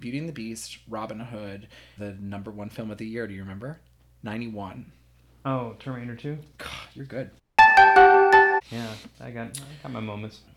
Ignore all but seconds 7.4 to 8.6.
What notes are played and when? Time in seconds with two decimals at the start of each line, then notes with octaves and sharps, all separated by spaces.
7.59 G5 A5 A6
7.77 G4 G5 G6
7.96 G4 F#5 F#6
8.14 G4
8.33 G4 A5 A6